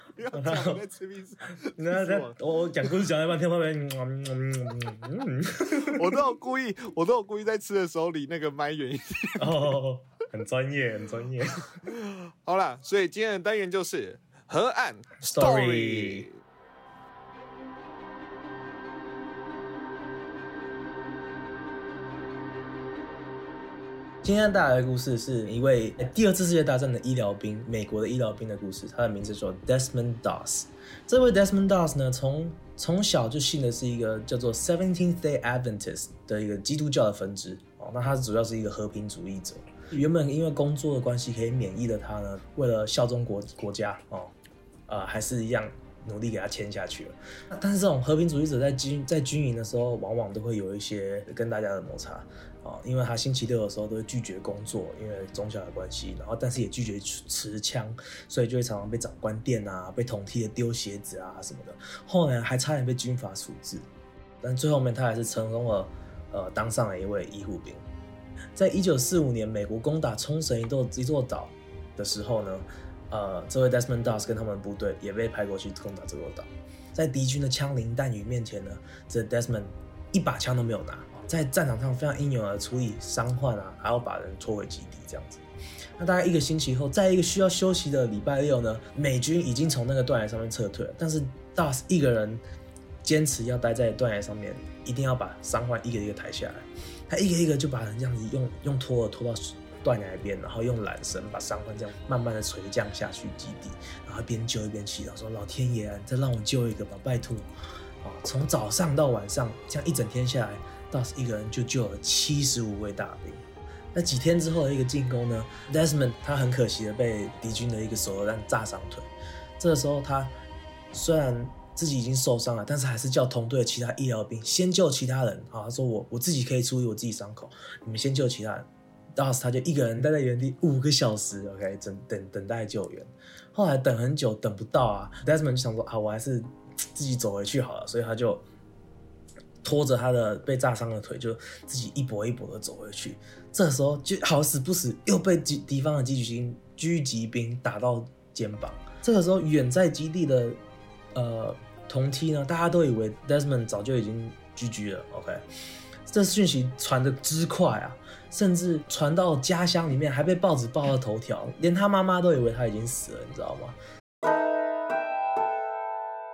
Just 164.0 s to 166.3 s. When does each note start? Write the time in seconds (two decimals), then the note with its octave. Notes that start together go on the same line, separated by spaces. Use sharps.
164.23 D#4 A4 B4 E5
164.90 E5 G5
165.36 A4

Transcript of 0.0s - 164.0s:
不要讲我在吃披萨，那他气死我我我讲故事讲到一半，听到旁边，嗯嗯嗯嗯我都有故意，我都有故意在吃的时候离那个麦远一点。哦，很专业，很专业。好啦，所以今天的单元就是河岸 Story 今天带来的故事是一位第二次世界大战的医疗兵，美国的医疗兵的故事。他的名字叫 Desmond Doss。这位 Desmond Doss 呢，从从小就信的是一个叫做 Seventeenth Day Adventist 的一个基督教的分支哦。那他主要是一个和平主义者。原本因为工作的关系可以免疫的他呢，为了效忠国国家哦，呃，还是一样努力给他签下去了。但是这种和平主义者在军在军营的时候，往往都会有一些跟大家的摩擦哦，因为他星期六的时候都会拒绝工作，因为宗教的关系，然后但是也拒绝持枪，所以就会常常被长官电啊，被同梯的丢鞋子啊什么的。后来还差点被军法处置，但最后面他还是成功了，呃，当上了一位医护兵。在一九四五年，美国攻打冲绳一座一座岛的时候呢，呃，这位 Desmond Doss 跟他们部队也被派过去攻打这座岛。在敌军的枪林弹雨面前呢，这 Desmond 一把枪都没有拿，在战场上非常英勇的处理伤患啊，还要把人拖回基地这样子。那大概一个星期后，在一个需要休息的礼拜六呢，美军已经从那个断崖上面撤退了，但是 Doss 一个人 坚持要待在断崖上面，一定要把伤患一个一个抬下来。他一个一个就把人这样子用用拖拖到断崖边，然后用缆绳把伤患这样慢慢的垂降下去基地，然后边救一边祈祷说：“老天爷，再让我救一个吧，拜托！”啊，从早上到晚上，这样一整天下来，倒是一个人就救了七十五位大兵。那几天之后的一个进攻呢，Desmond 他很可惜的被敌军的一个手榴弹炸伤腿。这个时候他虽然自己已经受伤了，但是还是叫同队的其他医疗兵先救其他人。啊，他说我我自己可以处理我自己伤口，你们先救其他人。当时他就一个人待在原地五个小时，OK，等等等待救援。后来等很久等不到啊，Desmond 就想说啊，我还是 自己走回去好了，所以他就拖着他的被炸伤的腿，就自己一跛一跛的走回去。这时候就好死不死又被敌敌方的狙击兵狙击兵打到肩膀。这个时候远在基地的呃 同梯呢，大家都以为 Desmond 早就已经狙击了，OK。这讯息传的之快啊，甚至传到家乡里面，还被报纸报了头条，连他妈妈都以为他已经死了，你知道吗？